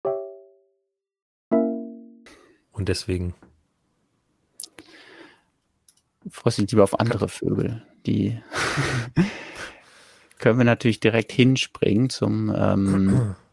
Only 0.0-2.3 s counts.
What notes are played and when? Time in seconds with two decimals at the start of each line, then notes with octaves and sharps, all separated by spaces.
0.05 G4 C#5 E5 G5
1.52 A#3 C#4 E4 A#4 E5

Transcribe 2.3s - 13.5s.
und deswegen. Freust dich lieber auf andere Vögel, die können wir natürlich direkt hinspringen zum ähm,